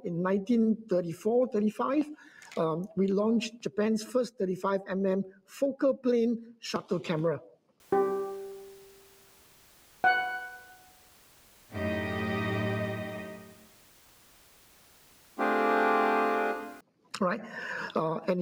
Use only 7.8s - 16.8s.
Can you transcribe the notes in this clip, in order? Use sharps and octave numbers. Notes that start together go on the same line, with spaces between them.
G4
F#5
F#2 A2 D#4 G4 D#5
A3 C4 D4 F4 G4 G#4